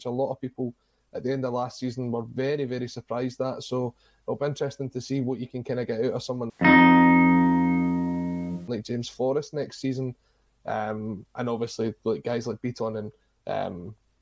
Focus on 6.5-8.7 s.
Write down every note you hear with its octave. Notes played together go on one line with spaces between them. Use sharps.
F2 D#4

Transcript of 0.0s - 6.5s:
a lot of people at the end of last season were very, very surprised at. So it'll be interesting to see what you can kind of get out of someone